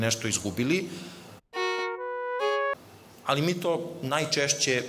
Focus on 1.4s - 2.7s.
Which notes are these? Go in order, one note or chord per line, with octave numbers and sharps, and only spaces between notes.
F#4 A#4
B4
G#4 C#5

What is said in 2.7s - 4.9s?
ali mi to najčešće,